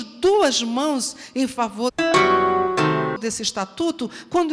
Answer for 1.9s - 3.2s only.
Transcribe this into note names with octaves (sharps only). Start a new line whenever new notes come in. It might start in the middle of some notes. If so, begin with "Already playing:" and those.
E4
F#2 D#3 F#3 G3 B3 F#4
C3 D#3 A3 C4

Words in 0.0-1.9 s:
duas mãos em favor